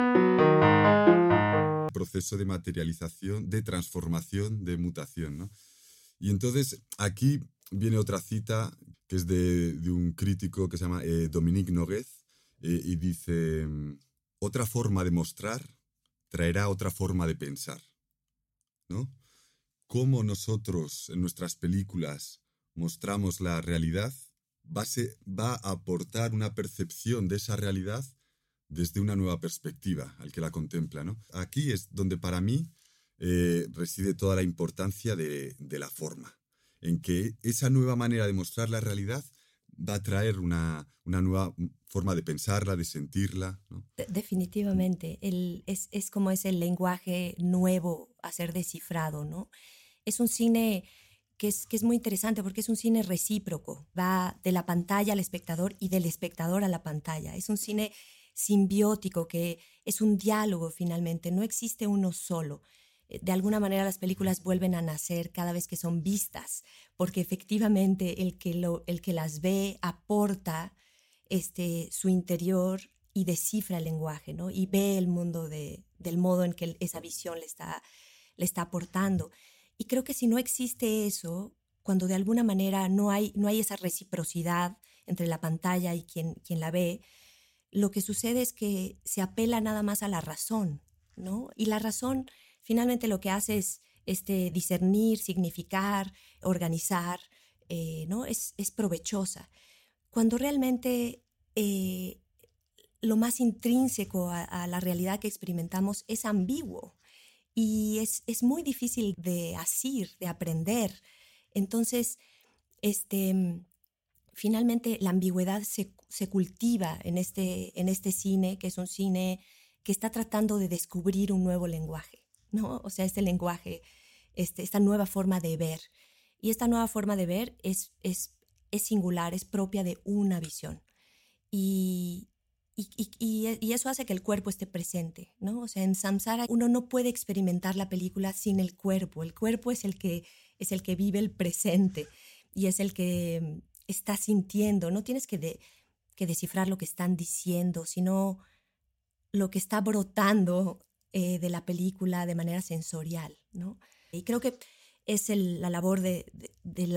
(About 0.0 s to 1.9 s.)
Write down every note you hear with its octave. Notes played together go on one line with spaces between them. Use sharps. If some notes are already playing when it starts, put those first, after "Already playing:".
Already playing: B3
F#3
D#3
G#2
G#3
F3
G#2
D#3